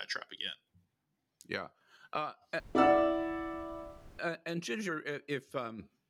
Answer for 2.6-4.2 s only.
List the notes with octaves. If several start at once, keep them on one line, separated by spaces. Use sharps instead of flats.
E4 D5 F#5 E6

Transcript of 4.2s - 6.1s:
and Ginger, if um,